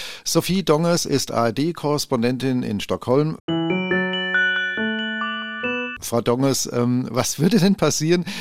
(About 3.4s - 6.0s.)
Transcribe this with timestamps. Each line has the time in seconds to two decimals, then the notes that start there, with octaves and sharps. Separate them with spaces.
3.48 E3 F#7
3.70 F#3 D7
3.91 F#3 A6
4.13 F#7
4.34 F#6
4.56 F#6
4.77 A3 F#6
4.99 F#7
5.21 D6
5.42 D6
5.63 B3 E7